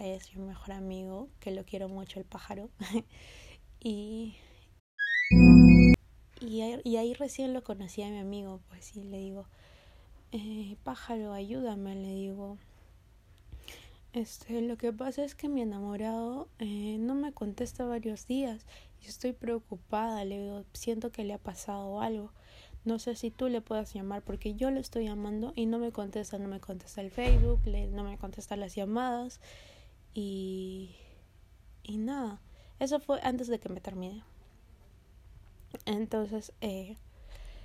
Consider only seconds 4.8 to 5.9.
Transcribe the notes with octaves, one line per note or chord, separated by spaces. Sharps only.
G#6
A#6
B6
C#7
A#1 G#2 F3 B3 D#7
D#7
C#7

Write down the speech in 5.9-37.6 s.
y, y ahí recién lo conocí a mi amigo, pues, y le digo, eh, pájaro, ayúdame, le digo. Este, lo que pasa es que mi enamorado eh, no me contesta varios días y estoy preocupada, le digo, siento que le ha pasado algo. No sé si tú le puedas llamar porque yo le estoy llamando y no me contesta, no me contesta el Facebook, le, no me contesta las llamadas y y nada. Eso fue antes de que me termine. Entonces, eh,